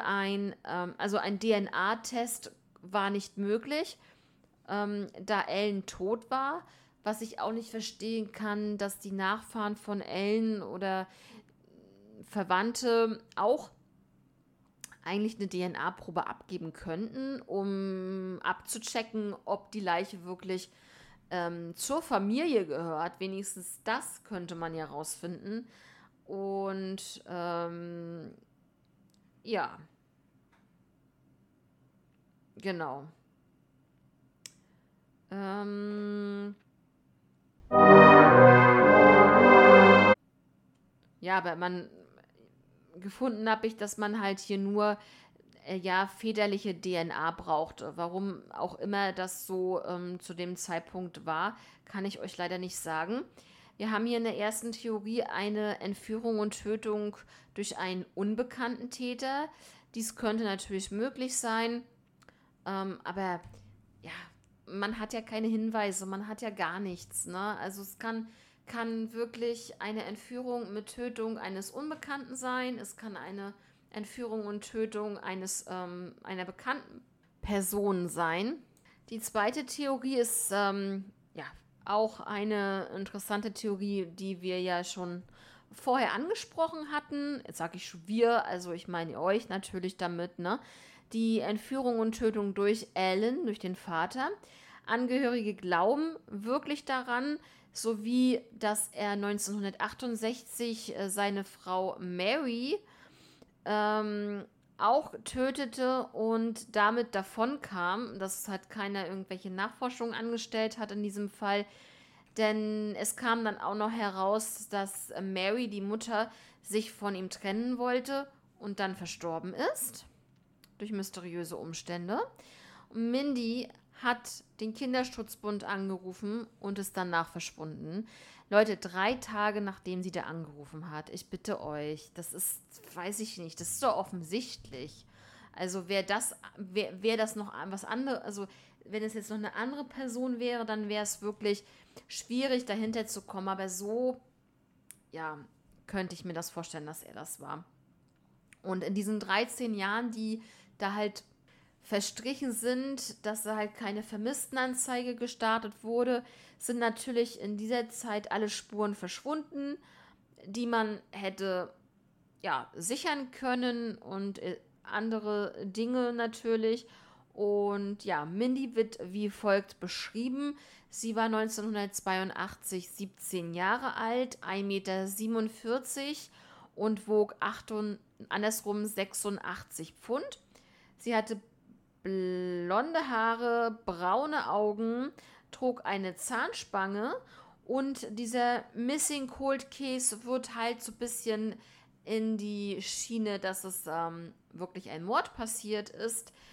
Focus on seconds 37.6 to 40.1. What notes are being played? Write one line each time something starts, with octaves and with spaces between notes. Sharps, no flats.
G2 D#3 G3 B3 D#5
B2 B3 C5
G2 D3 G#3 C5
G#2 G3 B3 C5
G#2